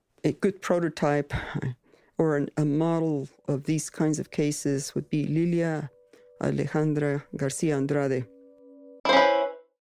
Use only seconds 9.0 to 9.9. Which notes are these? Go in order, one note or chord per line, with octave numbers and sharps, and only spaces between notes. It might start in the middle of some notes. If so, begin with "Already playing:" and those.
C#4 E4 B4 C5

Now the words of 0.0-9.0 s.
a good prototype or an, a model of these kinds of cases would be Lilia Alejandra Garcia Andrade.